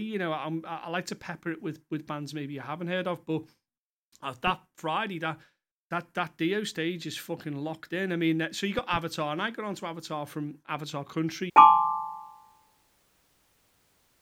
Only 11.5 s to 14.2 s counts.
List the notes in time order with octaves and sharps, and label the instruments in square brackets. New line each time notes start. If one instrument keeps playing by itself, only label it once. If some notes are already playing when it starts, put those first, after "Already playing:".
[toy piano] G#5 A5 C6 D6